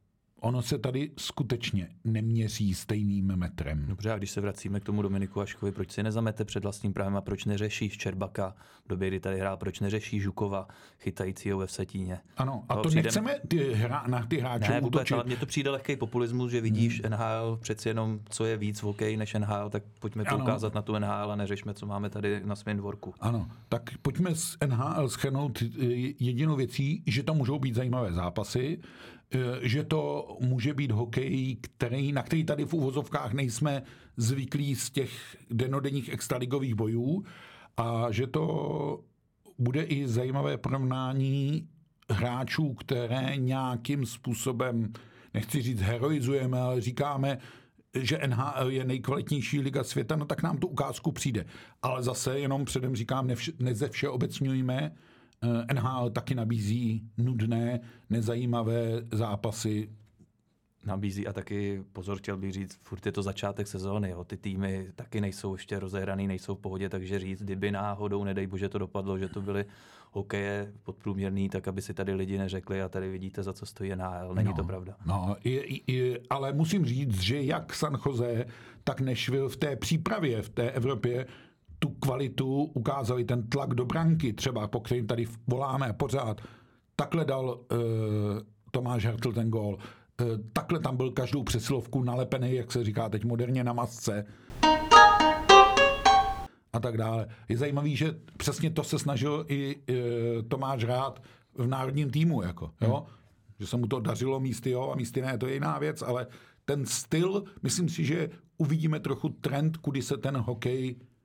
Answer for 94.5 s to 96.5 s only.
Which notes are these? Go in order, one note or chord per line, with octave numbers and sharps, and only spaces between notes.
D#4
A#4 D#5 G#5
D#4
G4 C5
C#5
G5 C#6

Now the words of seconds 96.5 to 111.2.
a tak dále. Je zajímavý, že přesně to se snažil i uh, Tomáš hrát v národním týmu, jako, jo? Hmm. Že se mu to dařilo místy jo a místy ne, to je jiná věc, ale ten styl, myslím si, že uvidíme trochu trend, kudy se ten hokej